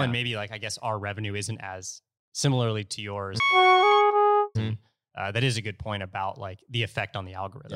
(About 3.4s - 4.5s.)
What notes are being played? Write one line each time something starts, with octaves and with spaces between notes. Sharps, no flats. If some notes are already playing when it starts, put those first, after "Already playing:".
Already playing: C#6
F#4
G#4
G#4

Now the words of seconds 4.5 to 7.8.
And mm-hmm. Uh, that is a good point about like the effect on the algorithm.